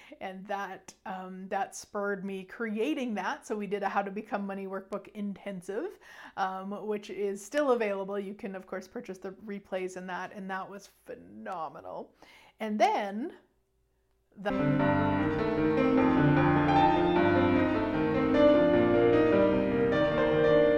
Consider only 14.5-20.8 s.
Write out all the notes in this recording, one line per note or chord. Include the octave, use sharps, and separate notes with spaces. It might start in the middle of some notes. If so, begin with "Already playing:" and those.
Already playing: G3 C4
D3
G2
A3
D#3
A3
D#3
C4
F2
D3
F2
F3
G5
D#4 A5
F3
G2
C4
D#4
A3
D#3
C4
D4 D5
F3
A#2
A#3
D#4
G3
C3
A#3
D#3 D5
A#3
C5
D#3
D5
D4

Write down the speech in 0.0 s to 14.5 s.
And that um, that spurred me creating that. So we did a How to Become Money workbook intensive, um, which is still available. You can of course purchase the replays in that, and that was phenomenal. And then the